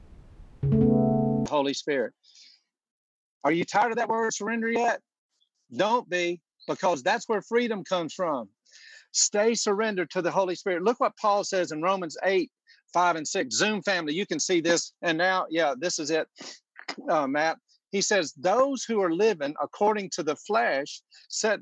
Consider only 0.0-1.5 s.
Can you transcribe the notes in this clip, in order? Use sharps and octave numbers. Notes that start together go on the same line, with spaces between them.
C#3
A3
B3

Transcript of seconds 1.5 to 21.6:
Holy Spirit. Are you tired of that word surrender yet? Don't be, because that's where freedom comes from. Stay surrendered to the Holy Spirit. Look what Paul says in Romans 8, 5, and 6. Zoom family, you can see this. And now, yeah, this is it, uh, Matt. He says, Those who are living according to the flesh set